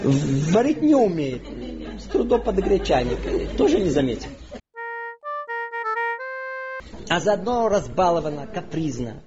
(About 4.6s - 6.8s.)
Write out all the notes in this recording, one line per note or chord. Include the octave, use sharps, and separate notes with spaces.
A#4
D5
A#4
A#4
A4
A#4
C5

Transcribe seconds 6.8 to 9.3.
А заодно разбалована, капризна.